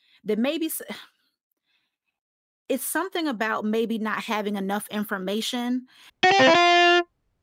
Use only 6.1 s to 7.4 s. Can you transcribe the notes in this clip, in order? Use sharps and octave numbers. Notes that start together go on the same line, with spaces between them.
F#4
G4
C4
E4
F4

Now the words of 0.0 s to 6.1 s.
that maybe it's something about maybe not having enough information